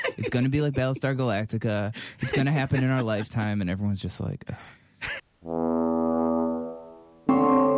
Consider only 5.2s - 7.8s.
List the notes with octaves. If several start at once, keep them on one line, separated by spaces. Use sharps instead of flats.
E2
D3 C4 G4 C5 C#5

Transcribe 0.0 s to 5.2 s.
it's going to be like Battlestar Galactica. It's going to happen in our lifetime, and everyone's just like. Ugh.